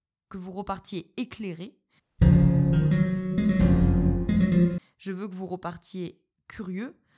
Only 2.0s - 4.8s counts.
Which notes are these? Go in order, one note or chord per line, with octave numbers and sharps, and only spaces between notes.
F1 F2 C#3 F3
D#3
F3
F#3
G#3
F#3
F#1 F2 C#3 F3
G#3
F#3
F3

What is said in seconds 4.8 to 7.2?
je veux que vous repartiez curieux,